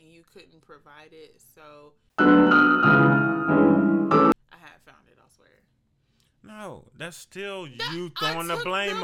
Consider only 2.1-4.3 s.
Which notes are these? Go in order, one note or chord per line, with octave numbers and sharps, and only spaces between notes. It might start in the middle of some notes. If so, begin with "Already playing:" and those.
D2 D3 F#3 B3 D4 E6 F#6
F#6
D#6 F6
C#2 C#3 E3 D#6 F6
G2 E3 G#3 C#4
E3 A3 C#4 D6 E6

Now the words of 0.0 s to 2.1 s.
you couldn't provide it, so